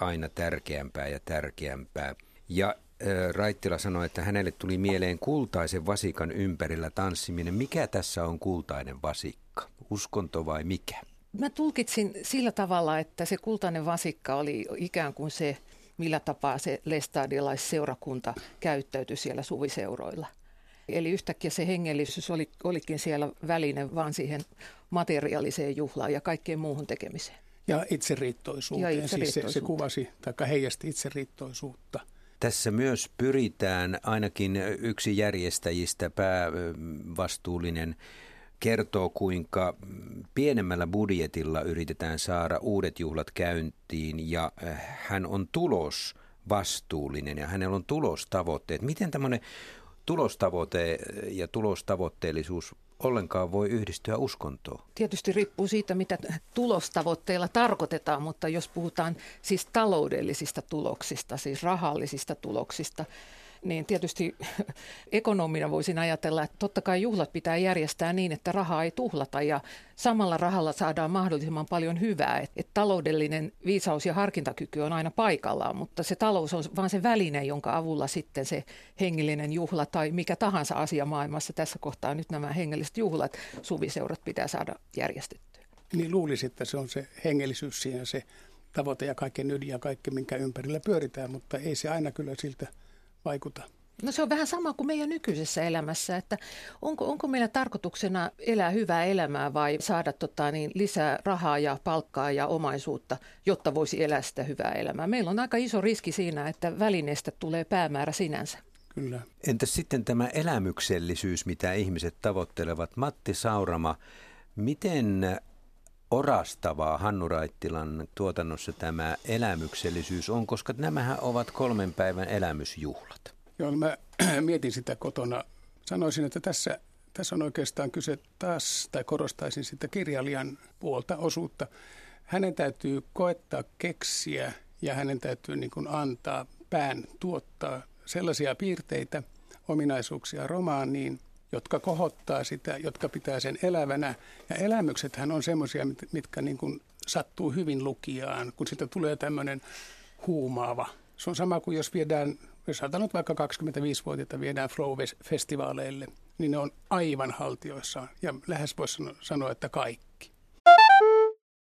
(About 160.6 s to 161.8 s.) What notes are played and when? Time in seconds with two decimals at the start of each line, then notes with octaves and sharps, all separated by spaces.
160.66 F5
160.78 A5
160.89 G5
161.01 A4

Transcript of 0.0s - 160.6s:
aina tärkeämpää ja tärkeämpää. Ja Raittila sanoi, että hänelle tuli mieleen kultaisen vasikan ympärillä tanssiminen. Mikä tässä on kultainen vasikka? Uskonto vai mikä? Mä tulkitsin sillä tavalla, että se kultainen vasikka oli ikään kuin se, millä tapaa se lestadiolaisseurakunta käyttäytyi siellä suviseuroilla. Eli yhtäkkiä se hengellisyys oli, olikin siellä väline vaan siihen materiaaliseen juhlaan ja kaikkeen muuhun tekemiseen. Ja itseriittoisuuteen. Ja itseriittoisuuteen. Siis se, se kuvasi tai heijasti itseriittoisuutta. Tässä myös pyritään, ainakin yksi järjestäjistä päävastuullinen kertoo, kuinka pienemmällä budjetilla yritetään saada uudet juhlat käyntiin ja hän on tulos vastuullinen ja hänellä on tulostavoitteet. Miten tämmöinen tulostavoite ja tulostavoitteellisuus ollenkaan voi yhdistyä uskontoon? Tietysti riippuu siitä, mitä tulostavoitteilla tarkoitetaan, mutta jos puhutaan siis taloudellisista tuloksista, siis rahallisista tuloksista, niin tietysti ekonomina voisin ajatella, että totta kai juhlat pitää järjestää niin, että rahaa ei tuhlata ja samalla rahalla saadaan mahdollisimman paljon hyvää. Että et taloudellinen viisaus ja harkintakyky on aina paikallaan, mutta se talous on vain se väline, jonka avulla sitten se hengellinen juhla tai mikä tahansa asia maailmassa, tässä kohtaa nyt nämä hengelliset juhlat, suviseurat pitää saada järjestettyä. Niin luulisi, että se on se hengellisyys siinä se tavoite ja kaiken ydin ja kaikki, minkä ympärillä pyöritään, mutta ei se aina kyllä siltä vaikuta? No se on vähän sama kuin meidän nykyisessä elämässä, että onko, onko meillä tarkoituksena elää hyvää elämää vai saada tota, niin, lisää rahaa ja palkkaa ja omaisuutta, jotta voisi elää sitä hyvää elämää. Meillä on aika iso riski siinä, että välineestä tulee päämäärä sinänsä. Kyllä. Entäs sitten tämä elämyksellisyys, mitä ihmiset tavoittelevat? Matti Saurama, miten orastavaa Hannu Raittilan tuotannossa tämä elämyksellisyys on, koska nämähän ovat kolmen päivän elämysjuhlat. Joo, mä mietin sitä kotona. Sanoisin, että tässä, tässä on oikeastaan kyse taas, tai korostaisin sitä kirjailijan puolta osuutta. Hänen täytyy koettaa keksiä ja hänen täytyy niin kuin antaa pään tuottaa sellaisia piirteitä, ominaisuuksia romaaniin, jotka kohottaa sitä, jotka pitää sen elävänä. Ja elämyksethän on semmoisia, mitkä niin kuin sattuu hyvin lukijaan, kun siitä tulee tämmöinen huumaava. Se on sama kuin jos viedään, jos ajatellaan vaikka 25-vuotiaita viedään Flow-festivaaleille, niin ne on aivan haltioissaan ja lähes voisi sanoa, että kaikki.